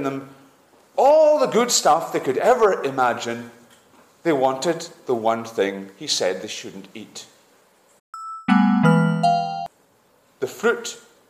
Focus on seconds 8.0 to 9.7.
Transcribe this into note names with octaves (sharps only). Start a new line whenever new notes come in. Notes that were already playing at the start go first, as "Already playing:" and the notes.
E6
G3 A3 B3 F#5 G#5
E3 G#3 B4 F6
F5 G5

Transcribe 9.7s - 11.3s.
the fruit